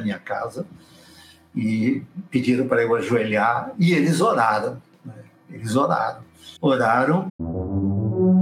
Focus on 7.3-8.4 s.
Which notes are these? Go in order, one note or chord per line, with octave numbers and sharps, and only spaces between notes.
E2
F#2
G2
G2
A2
F#3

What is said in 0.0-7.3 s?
minha casa e pediram para eu ajoelhar e eles oraram. Eles oraram. Oraram